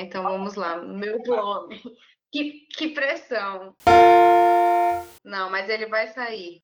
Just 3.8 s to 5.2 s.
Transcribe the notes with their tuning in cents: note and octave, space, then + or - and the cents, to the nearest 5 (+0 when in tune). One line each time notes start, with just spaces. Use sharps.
F4 +0 A#4 -40